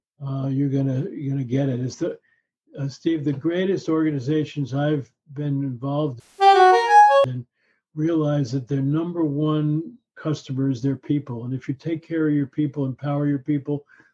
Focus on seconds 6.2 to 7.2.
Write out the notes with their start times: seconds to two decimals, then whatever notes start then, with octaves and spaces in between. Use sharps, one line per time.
6.41 G4
6.54 F#4
6.72 A#4
6.88 G#5
7.10 C#5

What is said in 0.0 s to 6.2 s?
uh, you're gonna you're gonna get it. It's the uh, Steve, the greatest organizations I've been involved